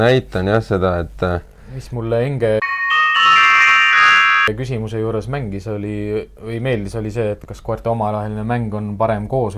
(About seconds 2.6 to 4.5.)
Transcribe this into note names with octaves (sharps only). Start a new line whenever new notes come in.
C#6 A#6 C#7 D#7
D6 D#6 A#6 D#7 E7 G7
C#6 E6 A6 F7 F#7
D6 E6 G6 B6 C7 D7
C#6 E6 A6 A#6 D7 D#7
D#6 F#6 G#6 A#6 B6 F7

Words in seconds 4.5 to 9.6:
küsimuse juures mängis, oli või meeldis, oli see, et kas koerte omavaheline mäng on parem koos